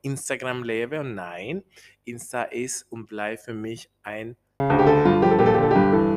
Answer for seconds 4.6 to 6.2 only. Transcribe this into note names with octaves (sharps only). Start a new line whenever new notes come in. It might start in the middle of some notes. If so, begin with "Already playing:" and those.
Already playing: C#3
D2
G4
D3 A4
G2 F4
F3 G4
A4
A#2 G4
A4
G4
D3 A4
G4
G2
E3 A4